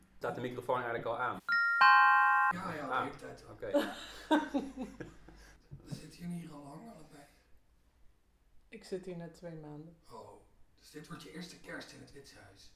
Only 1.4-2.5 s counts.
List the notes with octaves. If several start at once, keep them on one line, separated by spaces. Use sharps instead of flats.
F6 A#6
G#5 C6 C#6 G6 A#6 E7